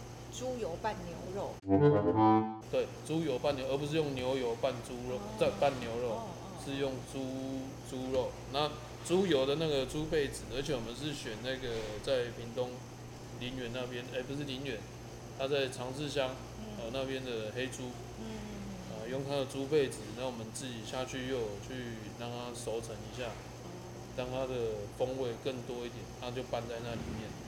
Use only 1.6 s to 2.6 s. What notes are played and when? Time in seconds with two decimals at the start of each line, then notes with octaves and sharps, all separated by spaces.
1.65 G2
1.76 D3
1.88 G#2
1.99 F2
2.10 A2